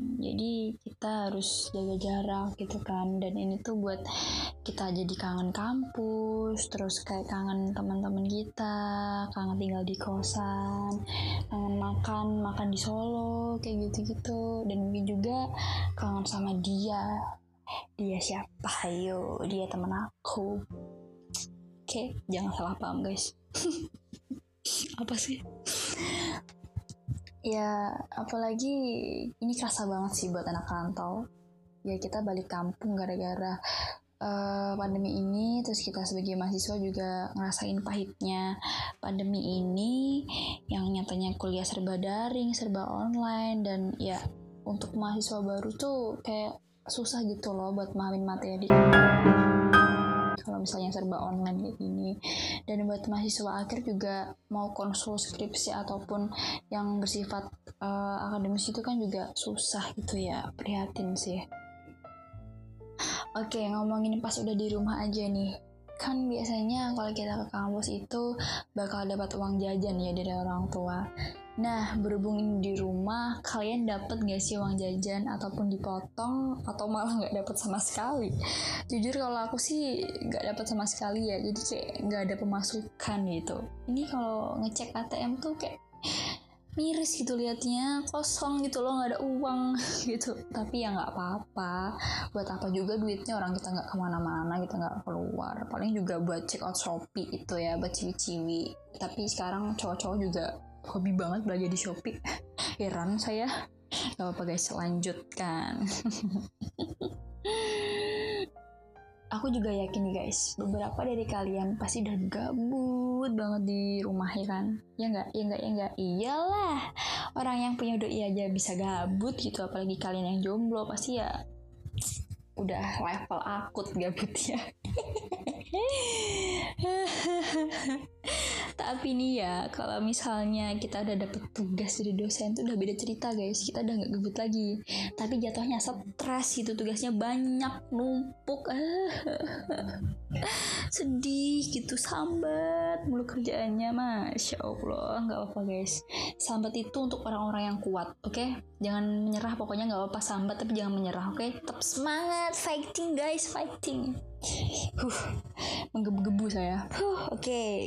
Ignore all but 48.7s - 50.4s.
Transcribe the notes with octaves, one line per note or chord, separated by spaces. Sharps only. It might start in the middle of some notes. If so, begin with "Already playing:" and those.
Already playing: C#2 C3 G3
F6 G#6
G#2 G3
D#6 G6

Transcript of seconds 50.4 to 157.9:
Kalau misalnya serba online kayak gini. Dan buat mahasiswa akhir juga mau konsul skripsi ataupun yang bersifat uh, akademis itu kan juga susah gitu ya prihatin sih. Oke ngomongin pas udah di rumah aja nih kan biasanya kalau kita ke kampus itu bakal dapat uang jajan ya dari orang tua Nah, berhubung di rumah, kalian dapat gak sih uang jajan ataupun dipotong atau malah nggak dapat sama sekali? Jujur kalau aku sih nggak dapat sama sekali ya, jadi kayak nggak ada pemasukan gitu. Ini kalau ngecek ATM tuh kayak miris gitu liatnya kosong gitu loh nggak ada uang gitu tapi ya nggak apa-apa buat apa juga duitnya orang kita nggak ke mana-mana kita nggak keluar paling juga buat check out shopee itu ya buat ciwi-ciwi tapi sekarang cowok-cowok juga hobi banget belanja di Shopee. Heran saya. Gak apa-apa guys, lanjutkan. Aku juga yakin guys, beberapa dari kalian pasti udah gabut banget di rumah ya kan? Ya nggak, ya nggak, ya nggak. Iyalah, orang yang punya doi aja bisa gabut gitu, apalagi kalian yang jomblo pasti ya udah level akut gabutnya. Tapi nih ya, kalau misalnya kita udah dapet tugas dari dosen tuh udah beda cerita guys. Kita udah nggak gebut lagi. Tapi jatuhnya stres gitu, tugasnya banyak, numpuk. Sedih gitu, sambat mulu kerjaannya. Masya Allah, nggak apa-apa guys. Sambat itu untuk orang-orang yang kuat, oke? Okay? Jangan menyerah, pokoknya nggak apa-apa sambat, tapi jangan menyerah, oke? Okay? Tetap semangat, fighting guys, fighting. Huh, menggebu-gebu saya. Huh, Oke, okay.